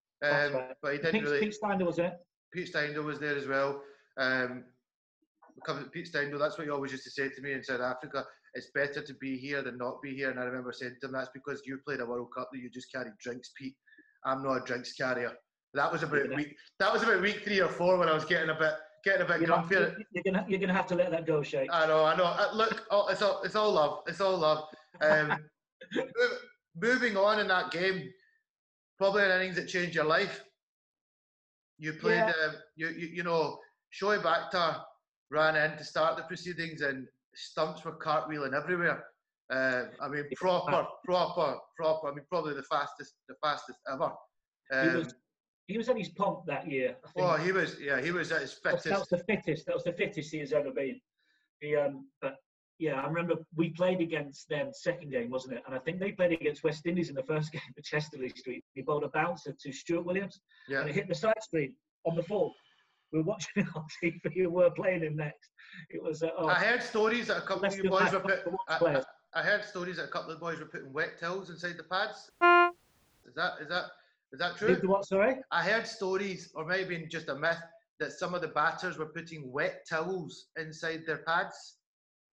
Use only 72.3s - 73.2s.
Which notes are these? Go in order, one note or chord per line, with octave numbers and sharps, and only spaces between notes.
F4